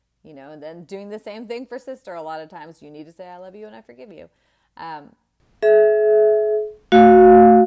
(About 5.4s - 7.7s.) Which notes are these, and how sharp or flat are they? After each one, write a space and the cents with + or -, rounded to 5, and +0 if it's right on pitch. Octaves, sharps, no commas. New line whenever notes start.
G#4 +40 E5 +0
A3 +20 F#4 +0 F5 +15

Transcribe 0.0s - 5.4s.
you know, and then doing the same thing for sister a lot of times. You need to say, I love you and I forgive you. Um,